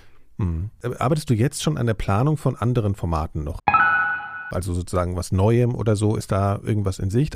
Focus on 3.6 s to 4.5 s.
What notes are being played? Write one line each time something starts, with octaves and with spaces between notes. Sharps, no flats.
G#5
E6
F#6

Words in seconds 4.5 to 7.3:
Also sozusagen was Neuem oder so? Ist da irgendwas in Sicht?